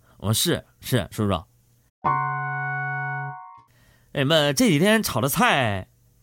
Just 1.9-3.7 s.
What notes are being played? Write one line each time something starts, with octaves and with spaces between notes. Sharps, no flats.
C#3 F#5 A#5 C6 C#6